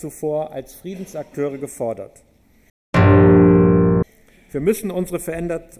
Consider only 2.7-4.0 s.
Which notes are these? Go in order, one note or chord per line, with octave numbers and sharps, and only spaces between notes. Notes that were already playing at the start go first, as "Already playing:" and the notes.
A#1 G2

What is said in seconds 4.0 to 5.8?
Wir müssen unsere verändert,